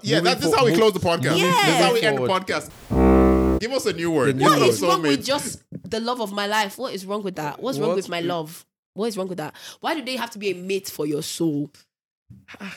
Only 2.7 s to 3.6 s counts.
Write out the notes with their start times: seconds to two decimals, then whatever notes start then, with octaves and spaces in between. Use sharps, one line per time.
2.92 C2